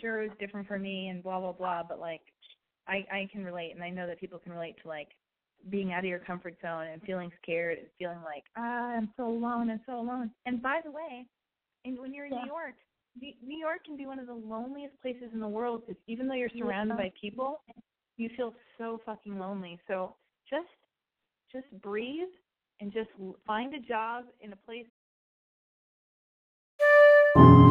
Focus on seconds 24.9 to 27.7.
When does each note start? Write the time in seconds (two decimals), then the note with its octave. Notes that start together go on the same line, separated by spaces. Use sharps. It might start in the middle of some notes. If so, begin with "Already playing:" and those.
26.80 D5
27.35 E1 F#2 C6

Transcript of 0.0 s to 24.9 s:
sure it was different for me and blah blah blah but like i i can relate and i know that people can relate to like being out of your comfort zone and feeling scared and feeling like ah i'm so alone i'm so alone and by the way and when you're in Yeah. new york New New York can be one of the loneliest places in the world because even though you're surrounded by people, you feel so fucking lonely. So just just breathe and just find a job in a place